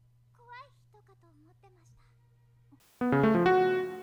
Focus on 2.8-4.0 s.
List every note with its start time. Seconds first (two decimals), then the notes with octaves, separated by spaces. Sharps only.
3.01 B3
3.12 C#3
3.23 A3
3.35 F3
3.46 F#4